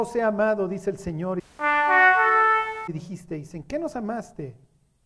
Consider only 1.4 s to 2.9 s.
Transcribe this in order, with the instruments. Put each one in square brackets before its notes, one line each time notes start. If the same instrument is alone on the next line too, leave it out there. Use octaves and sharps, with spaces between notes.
[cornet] D4
F#4
A4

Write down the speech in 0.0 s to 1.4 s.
os he amado, dice el Señor,